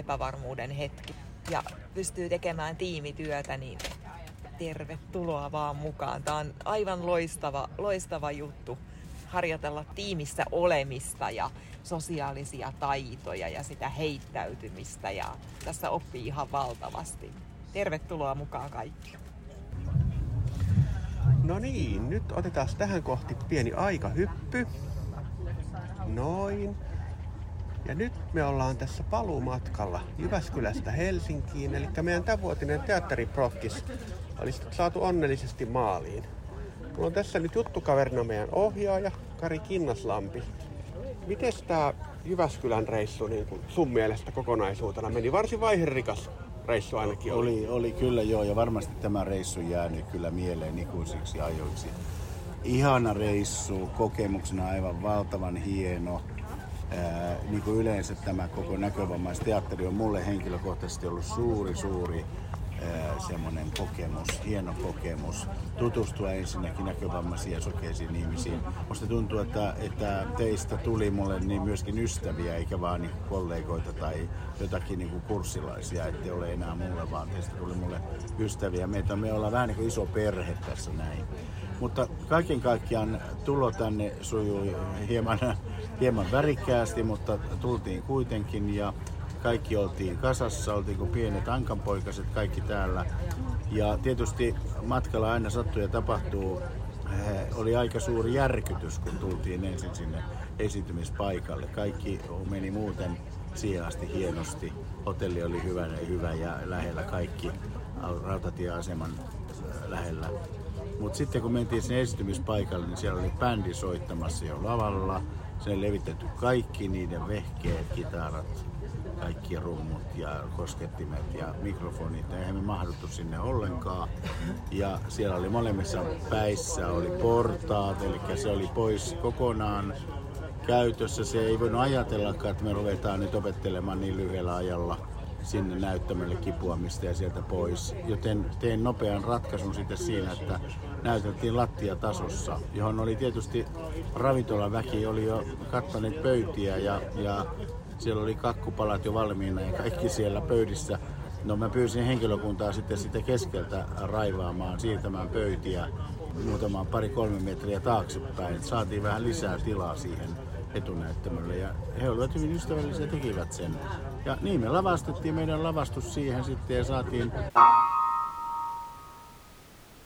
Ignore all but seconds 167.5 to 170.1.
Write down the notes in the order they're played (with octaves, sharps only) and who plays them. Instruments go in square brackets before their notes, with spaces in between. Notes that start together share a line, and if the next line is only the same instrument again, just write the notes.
[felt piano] A#5 C6 C#6 D#6 E6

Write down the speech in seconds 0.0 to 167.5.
epävarmuuden hetki ja pystyy tekemään tiimityötä, niin tervetuloa vaan mukaan. Tämä on aivan loistava, loistava juttu harjoitella tiimissä olemista ja sosiaalisia taitoja ja sitä heittäytymistä ja tässä oppii ihan valtavasti. Tervetuloa mukaan kaikki. No niin, nyt otetaan tähän kohti pieni aikahyppy. Noin. Ja nyt me ollaan tässä paluumatkalla Jyväskylästä Helsinkiin, eli meidän tämänvuotinen teatteriprokkis olisi saatu onnellisesti maaliin. Mulla on tässä nyt juttukaverina meidän ohjaaja Kari Kinnaslampi. Miten tämä Jyväskylän reissu niin kun sun mielestä kokonaisuutena meni? Varsin vaiherikas reissu ainakin oli. oli. Oli kyllä joo, ja varmasti tämä reissu jäänyt kyllä mieleen ikuisiksi ajoiksi. Ihana reissu, kokemuksena aivan valtavan hieno. Niin kuin yleensä tämä koko näkövammaisteatteri on mulle henkilökohtaisesti ollut suuri, suuri semmoinen kokemus, hieno kokemus, tutustua ensinnäkin näkövammaisiin ja sokeisiin ihmisiin. Musta tuntuu, että, että teistä tuli mulle niin myöskin ystäviä, eikä vaan niin kollegoita tai jotakin niin kuin kurssilaisia, ettei ole enää mulle, vaan teistä tuli mulle ystäviä. Meitä me ollaan vähän niin kuin iso perhe tässä näin. Mutta kaiken kaikkiaan tulo tänne sujui hieman, hieman värikkäästi, mutta tultiin kuitenkin ja kaikki oltiin kasassa, oltiin kuin pienet ankanpoikaset kaikki täällä. Ja tietysti matkalla aina sattuu ja tapahtuu. Oli aika suuri järkytys, kun tultiin ensin sinne esiintymispaikalle. Kaikki meni muuten siihen asti hienosti. Hotelli oli hyvä ja hyvä ja lähellä kaikki rautatieaseman lähellä. Mutta sitten kun mentiin sinne esiintymispaikalle, niin siellä oli bändi soittamassa jo lavalla. Se levitetty kaikki niiden vehkeet, kitarat, kaikki rummut ja koskettimet ja mikrofonit. Eihän me mahduttu sinne ollenkaan. Ja siellä oli molemmissa päissä oli portaat, eli se oli pois kokonaan käytössä. Se ei voinut ajatellakaan, että me ruvetaan nyt opettelemaan niin lyhyellä ajalla sinne näyttämölle kipuamista ja sieltä pois. Joten tein nopean ratkaisun sitten siinä, että näyteltiin lattiatasossa, johon oli tietysti ravintolaväki, oli jo kattaneet pöytiä ja, ja siellä oli kakkupalat jo valmiina ja kaikki siellä pöydissä. No mä pyysin henkilökuntaa sitten sitä keskeltä raivaamaan, siirtämään pöytiä muutamaan pari-kolme metriä taaksepäin. Saatiin vähän lisää tilaa siihen etunäyttämölle ja he olivat hyvin ystävällisiä tekivät sen. Ja niin me lavastettiin meidän lavastus siihen sitten ja saatiin